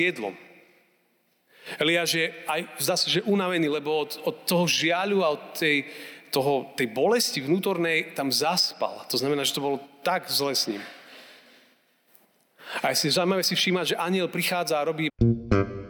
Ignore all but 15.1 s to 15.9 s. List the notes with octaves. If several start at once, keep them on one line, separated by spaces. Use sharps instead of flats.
A#2
G2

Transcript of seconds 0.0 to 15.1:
jedlom. Eliáš je aj, zdá sa, že unavený, lebo od, od toho žiaľu a od tej, toho, tej bolesti vnútornej tam zaspal. To znamená, že to bolo tak zle s ním. A je si zaujímavé si všímať, že aniel prichádza a robí